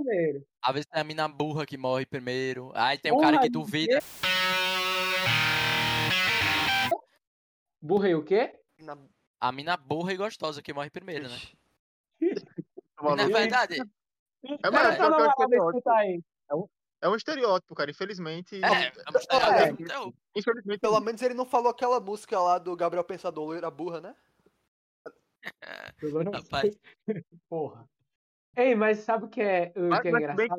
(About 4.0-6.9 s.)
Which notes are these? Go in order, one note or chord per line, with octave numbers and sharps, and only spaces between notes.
F#3
A#2 D#3
F#3
A3 A#4
G2 D#3
B2 G5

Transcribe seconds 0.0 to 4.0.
primeiros. Às vezes tem a mina burra que morre primeiro. Aí tem o Porra, cara que duvida.